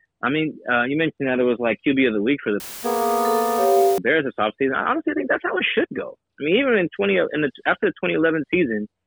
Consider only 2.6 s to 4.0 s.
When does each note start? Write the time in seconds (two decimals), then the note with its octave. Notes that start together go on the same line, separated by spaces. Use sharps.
2.84 A#3 B3 G#4
3.25 A4
3.58 G4 C#5 F5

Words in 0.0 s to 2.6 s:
I mean, uh, you mentioned that it was like QB of the week for the